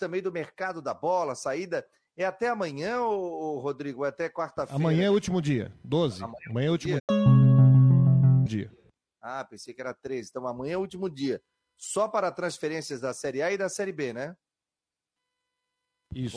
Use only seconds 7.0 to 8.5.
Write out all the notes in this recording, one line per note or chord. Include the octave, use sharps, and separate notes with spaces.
G#3 C#5
C3
C3
C3
C3
F3
C3
C3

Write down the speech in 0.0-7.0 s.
também do mercado da bola, saída. É até amanhã, ô, Rodrigo? É até quarta-feira? Amanhã é o último dia, 12. Amanhã, amanhã é o último